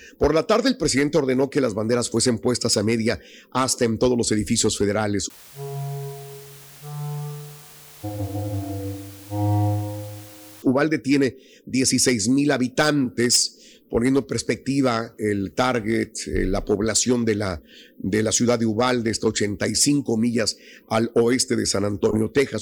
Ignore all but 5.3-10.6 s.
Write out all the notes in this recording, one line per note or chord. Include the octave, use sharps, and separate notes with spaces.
C#3
D3
G#2
G2
G#2
G2
G#2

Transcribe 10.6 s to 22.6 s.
Ubalde tiene 16 mil habitantes, poniendo en perspectiva el target, eh, la población de la, de la ciudad de Ubalde está 85 millas al oeste de San Antonio, Texas.